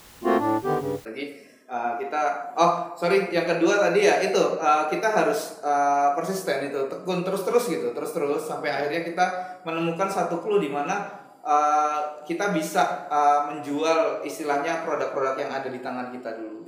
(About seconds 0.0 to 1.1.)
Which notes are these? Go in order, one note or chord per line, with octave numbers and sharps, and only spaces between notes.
A3 A#3 C4 F4 F#4
A2 D4
D3 D#3 B3 G4
G2 C#3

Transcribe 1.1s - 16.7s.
Lagi eh, kita oh sorry yang kedua tadi ya itu eh, kita harus eh, persisten itu tekun terus terus gitu terus terus sampai akhirnya kita menemukan satu clue di mana uh, kita bisa uh, menjual istilahnya produk-produk yang ada di tangan kita dulu.